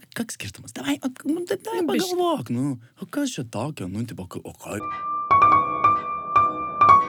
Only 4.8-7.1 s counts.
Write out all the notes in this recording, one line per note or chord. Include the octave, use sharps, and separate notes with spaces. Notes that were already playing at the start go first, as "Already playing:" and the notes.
Already playing: D6
C#6
D6
C#6
D6
D6
D6
C#6